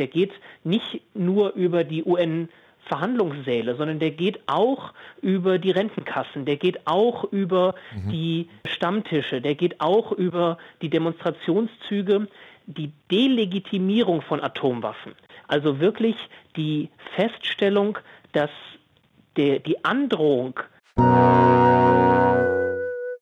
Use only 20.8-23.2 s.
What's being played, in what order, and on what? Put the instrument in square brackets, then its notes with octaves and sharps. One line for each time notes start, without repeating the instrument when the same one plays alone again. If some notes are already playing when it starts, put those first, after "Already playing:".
[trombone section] F#2 [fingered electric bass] B2 [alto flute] B4 [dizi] A#5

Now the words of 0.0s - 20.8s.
Der geht nicht nur über die UN Verhandlungssäle, sondern der geht auch über die Rentenkassen, der geht auch über mhm. die Stammtische, der geht auch über die Demonstrationszüge, die Delegitimierung von Atomwaffen. Also wirklich die Feststellung, dass der, die Androhung